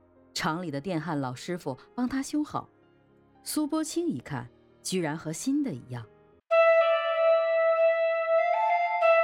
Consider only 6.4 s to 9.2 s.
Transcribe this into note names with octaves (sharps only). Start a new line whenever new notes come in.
E5
D5
E5
E5
F5
A5
F5
E5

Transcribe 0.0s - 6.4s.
厂里的电焊老师傅帮他修好。苏波清一看，居然和新的一样，